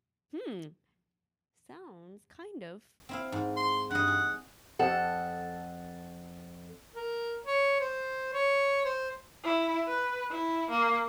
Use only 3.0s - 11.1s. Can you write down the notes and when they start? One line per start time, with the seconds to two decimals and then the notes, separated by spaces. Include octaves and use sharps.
3.09 C4 E4 F5
3.32 G#2
3.57 C6
3.91 G2 D#5 F#5
4.07 G#4
4.79 F2 A4 F#5
6.96 A#4
7.46 C#5
7.81 C5
8.34 C#5
8.85 C5
9.44 E4
9.87 B4
10.30 E4
10.70 A#3